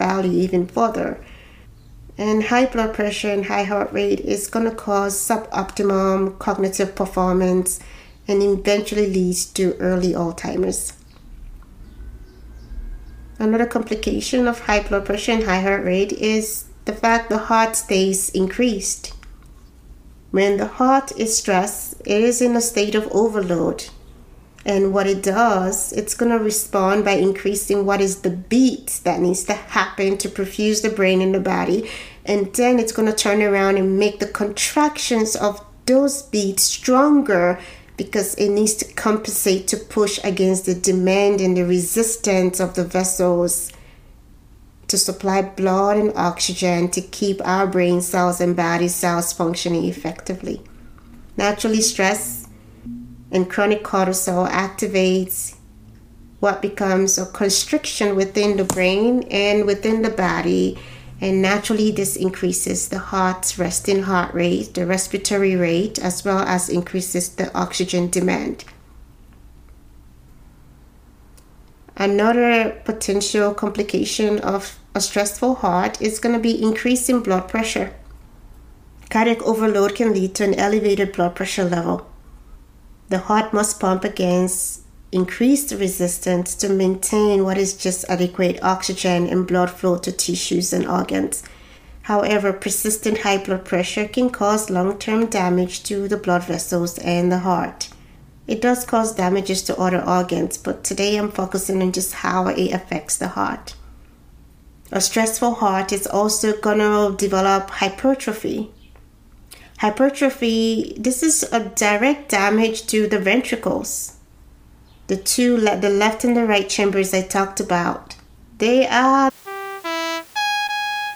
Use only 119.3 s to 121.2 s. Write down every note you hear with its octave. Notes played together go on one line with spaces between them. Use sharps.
G4
E4
G#5
G#5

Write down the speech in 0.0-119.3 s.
value even further. And high blood pressure and high heart rate is going to cause suboptimum cognitive performance and eventually leads to early Alzheimer's. Another complication of high blood pressure and high heart rate is the fact the heart stays increased. When the heart is stressed, it is in a state of overload. And what it does, it's going to respond by increasing what is the beat that needs to happen to perfuse the brain and the body. And then it's going to turn around and make the contractions of those beats stronger because it needs to compensate to push against the demand and the resistance of the vessels to supply blood and oxygen to keep our brain cells and body cells functioning effectively. Naturally, stress and chronic cortisol activates what becomes a constriction within the brain and within the body. And naturally, this increases the heart's resting heart rate, the respiratory rate, as well as increases the oxygen demand. Another potential complication of a stressful heart is going to be increasing blood pressure. Cardiac overload can lead to an elevated blood pressure level. The heart must pump against increased resistance to maintain what is just adequate oxygen and blood flow to tissues and organs. However, persistent high blood pressure can cause long term damage to the blood vessels and the heart. It does cause damages to other organs, but today I'm focusing on just how it affects the heart. A stressful heart is also going to develop hypertrophy. Hypertrophy, this is a direct damage to the ventricles. The two, the left and the right chambers I talked about, they are